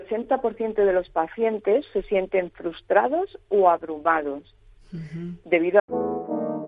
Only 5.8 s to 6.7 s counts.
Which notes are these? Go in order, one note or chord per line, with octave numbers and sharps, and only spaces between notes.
E2 F3 A3 B3
D#3 G3 A3 A#3 D4 D#4